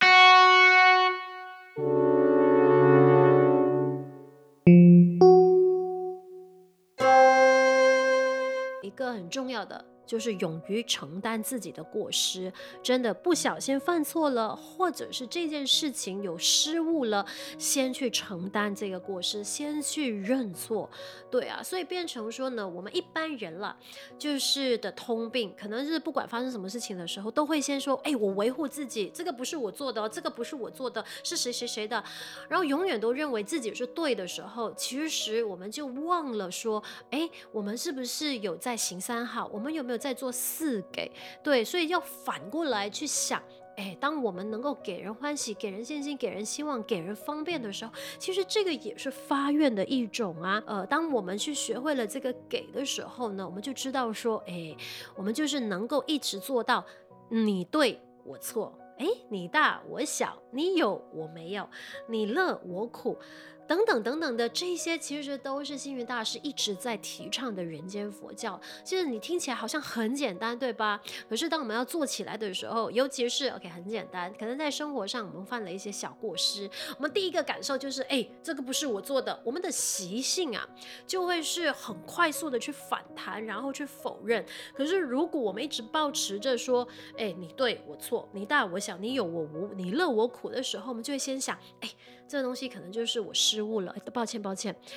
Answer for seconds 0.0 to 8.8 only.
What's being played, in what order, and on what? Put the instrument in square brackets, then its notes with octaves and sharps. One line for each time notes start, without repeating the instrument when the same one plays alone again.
[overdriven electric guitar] F#4
[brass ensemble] C#3 D4 F#4 A4
[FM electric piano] F3
F#4
[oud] C4 C#5 [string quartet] C5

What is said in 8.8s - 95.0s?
一个很重要的。就是勇于承担自己的过失，真的不小心犯错了，或者是这件事情有失误了，先去承担这个过失，先去认错，对啊，所以变成说呢，我们一般人了，就是的通病，可能是不管发生什么事情的时候，都会先说，哎，我维护自己，这个不是我做的，这个不是我做的，是谁谁谁的，然后永远都认为自己是对的时候，其实我们就忘了说，哎，我们是不是有在行三好？我们有没有？在做四给，对，所以要反过来去想，哎，当我们能够给人欢喜、给人信心、给人希望、给人方便的时候，其实这个也是发愿的一种啊。呃，当我们去学会了这个给的时候呢，我们就知道说，哎，我们就是能够一直做到你对我错，哎，你大我小，你有我没有，你乐我苦。等等等等的这些，其实都是星云大师一直在提倡的人间佛教。其实你听起来好像很简单，对吧？可是当我们要做起来的时候，尤其是 OK 很简单，可能在生活上我们犯了一些小过失，我们第一个感受就是，哎，这个不是我做的。我们的习性啊，就会是很快速的去反弹，然后去否认。可是如果我们一直保持着说，哎，你对我错，你大我小，你有我无，你乐我苦的时候，我们就会先想，哎，这个东西可能就是我失误了，抱歉抱歉，